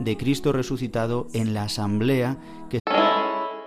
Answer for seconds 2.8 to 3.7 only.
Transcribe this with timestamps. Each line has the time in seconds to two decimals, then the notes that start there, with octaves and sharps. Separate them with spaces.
2.87 A4
2.90 C#4
2.94 G#3
2.98 E4